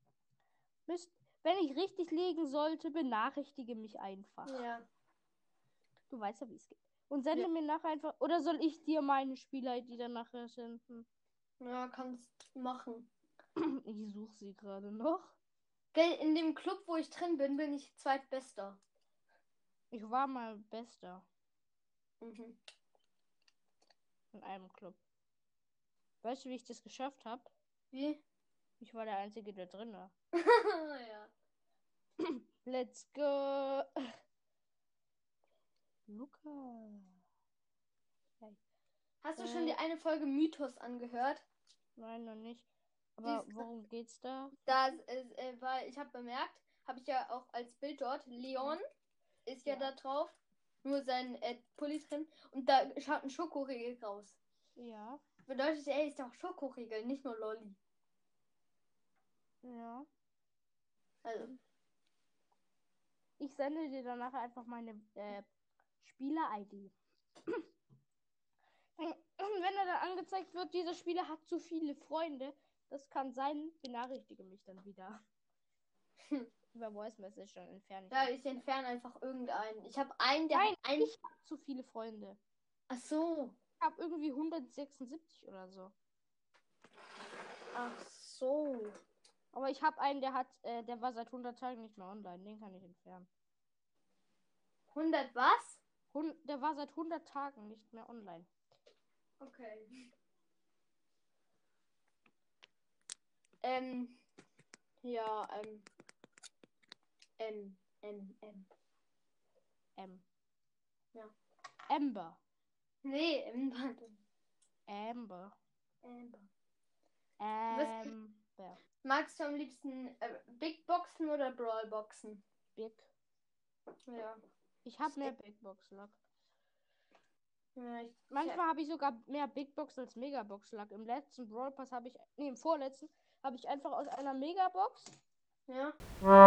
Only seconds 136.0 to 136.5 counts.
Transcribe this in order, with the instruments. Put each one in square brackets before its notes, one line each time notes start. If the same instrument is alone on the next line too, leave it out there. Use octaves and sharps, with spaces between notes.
[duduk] G3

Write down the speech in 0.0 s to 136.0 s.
Müsst, wenn ich richtig legen sollte, benachrichtige mich einfach. Ja. Du weißt ja, wie es geht. Und sende Ja. mir nachher einfach. Oder soll ich dir meine Spieler-ID dann nachher senden? Ja, kannst machen. Ich suche sie gerade noch. Gell, in dem Club, wo ich drin bin, bin ich zweitbester. Ich war mal Bester Mhm. in einem Club. Weißt du, wie ich das geschafft habe? Wie? Ich war der Einzige, der drin war. ja. Let's go. Luca. Hast du Äh. schon die eine Folge Mythos angehört? Nein, noch nicht. Aber Die ist- worum geht's da? Da ist, äh, weil ich habe bemerkt, habe ich ja auch als Bild dort, Leon ist ja, Ja. da drauf, nur sein äh, Pulli drin und da schaut ein Schokoriegel raus. Ja. Bedeutet, er ist auch Schokoriegel, nicht nur Lolli. Ja. Also, Ich sende dir danach einfach meine äh, Spieler-ID. Wenn er dann angezeigt wird, dieser Spieler hat zu viele Freunde, das kann sein, benachrichtige mich dann wieder. Über Voice Message dann entferne ich. ja, ich entferne einfach irgendeinen. Ich habe einen, der Nein, hat einen. ich habe zu viele Freunde. Ach so. Ich habe irgendwie 176 oder so. Ach so. Aber ich habe einen, der hat, äh, der war seit 100 Tagen nicht mehr online. Den kann ich entfernen. 100 was? Hun der war seit 100 Tagen nicht mehr online. Okay. Ähm. Ja, ähm. M, M, M. M. Ja. Amber. Nee, warte. Amber. Amber. Amber. Magst du am liebsten äh, Big Boxen oder Brawl Boxen? Big. Ja. Ich habe mehr Big Box Luck. ja ich, Manchmal habe ich sogar mehr Big Box als Megabox Luck. Im letzten Brawl Pass habe ich, nee, im vorletzten habe ich einfach aus einer Megabox ja.